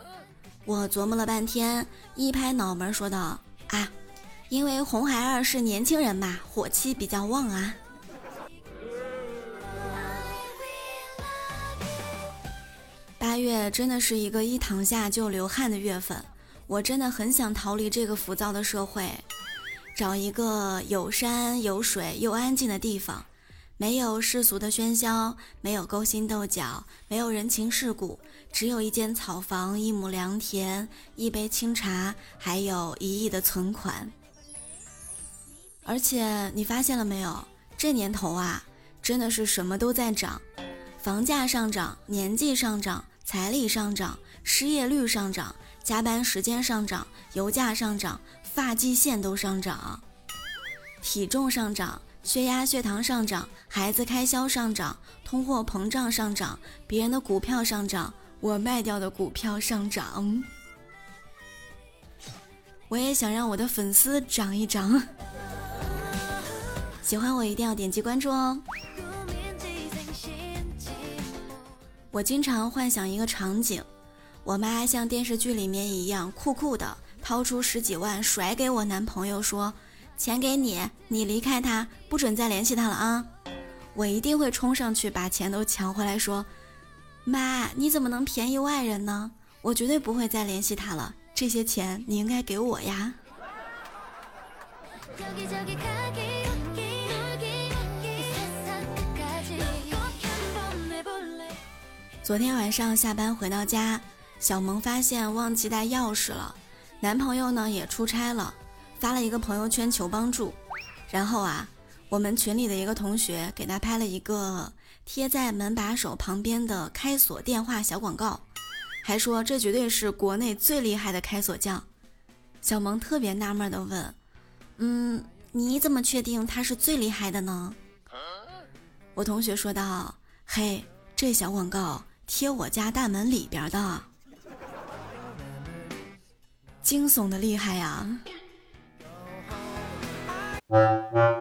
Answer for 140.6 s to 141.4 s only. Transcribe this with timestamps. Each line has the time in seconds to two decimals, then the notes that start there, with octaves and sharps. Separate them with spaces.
140.72 A2
141.13 A#2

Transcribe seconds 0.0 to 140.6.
我琢磨了半天，一拍脑门说道：“啊，因为红孩儿是年轻人嘛，火气比较旺啊。”八月真的是一个一躺下就流汗的月份，我真的很想逃离这个浮躁的社会，找一个有山有水又安静的地方。没有世俗的喧嚣，没有勾心斗角，没有人情世故，只有一间草房，一亩良田，一杯清茶，还有一亿的存款。而且你发现了没有，这年头啊，真的是什么都在涨，房价上涨，年纪上涨，彩礼上涨，失业率上涨，加班时间上涨，油价上涨，发际线都上涨，体重上涨。血压、血糖上涨，孩子开销上涨，通货膨胀上涨，别人的股票上涨，我卖掉的股票上涨。我也想让我的粉丝涨一涨，喜欢我一定要点击关注哦。我经常幻想一个场景，我妈像电视剧里面一样酷酷的掏出十几万甩给我男朋友说。钱给你，你离开他，不准再联系他了啊！我一定会冲上去把钱都抢回来，说：“妈，你怎么能便宜外人呢？我绝对不会再联系他了，这些钱你应该给我呀！”昨天晚上下班回到家，小萌发现忘记带钥匙了，男朋友呢也出差了。发了一个朋友圈求帮助，然后啊，我们群里的一个同学给他拍了一个贴在门把手旁边的开锁电话小广告，还说这绝对是国内最厉害的开锁匠。小萌特别纳闷的问：“嗯，你怎么确定他是最厉害的呢？”我同学说道：“嘿，这小广告贴我家大门里边的，惊悚的厉害呀！”